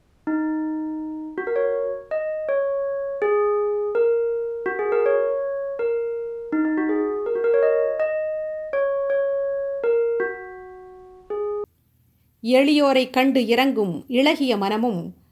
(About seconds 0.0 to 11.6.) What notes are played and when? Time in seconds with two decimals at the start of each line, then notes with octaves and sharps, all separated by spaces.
0.27 D#4
1.38 F#4
1.47 A#4
1.56 C#5
2.11 D#5
2.49 C#5
3.22 G#4
3.95 A#4
4.66 F#4
4.79 G#4
4.92 A#4
5.06 C#5
5.79 A#4
6.52 D#4
6.65 D#4
6.78 F#4
6.89 G#4
7.26 A#4
7.35 F#4
7.44 A#4
7.54 C#5
7.63 D#5
8.00 D#5
8.73 C#5
9.10 C#5
9.84 A#4
10.20 F#4
11.30 G#4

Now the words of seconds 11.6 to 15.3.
எளியோரை கண்டு இறங்கும் இளகிய மனமும்